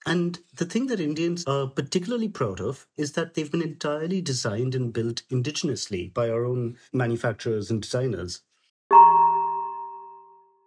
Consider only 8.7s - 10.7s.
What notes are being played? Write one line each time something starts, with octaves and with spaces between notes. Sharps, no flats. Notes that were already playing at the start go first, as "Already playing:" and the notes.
G4 A#5 C6